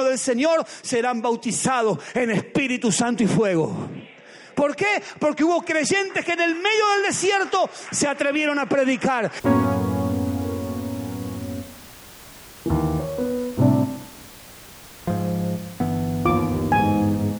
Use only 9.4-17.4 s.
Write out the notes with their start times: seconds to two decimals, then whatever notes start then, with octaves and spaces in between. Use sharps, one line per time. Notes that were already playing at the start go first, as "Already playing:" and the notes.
9.44 F#2 A2 A#3 B3 C#4
12.66 D#2 E3
13.00 C#5
13.18 B3
13.57 A2 C3 G3 D4
15.07 G#2 F3
15.80 G1 E3 B3
16.25 D#2 F4 D6
16.72 G#2 G#5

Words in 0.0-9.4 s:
del Señor serán bautizados en Espíritu Santo y fuego. ¿Por qué? Porque hubo creyentes que en el medio del desierto se atrevieron a predicar.